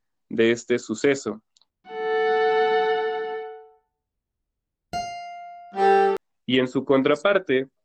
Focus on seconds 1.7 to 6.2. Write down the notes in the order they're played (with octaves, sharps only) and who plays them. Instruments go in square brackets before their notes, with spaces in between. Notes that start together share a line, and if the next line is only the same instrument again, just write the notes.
[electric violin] A4 F#5
[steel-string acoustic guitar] F5
[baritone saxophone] G3 [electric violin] G4 A4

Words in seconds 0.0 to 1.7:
de este suceso.